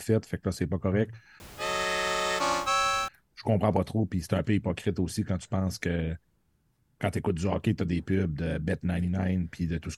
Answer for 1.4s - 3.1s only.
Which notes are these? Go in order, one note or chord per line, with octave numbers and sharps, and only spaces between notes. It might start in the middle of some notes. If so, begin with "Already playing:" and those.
F#3 A4 D#5
F3 C#4 D4
C#5 G5 E6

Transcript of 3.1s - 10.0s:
Je comprends pas trop, puis c'est un peu hypocrite aussi quand tu penses que quand tu écoutes du hockey, tu as des pubs de Bet99 puis de tout ce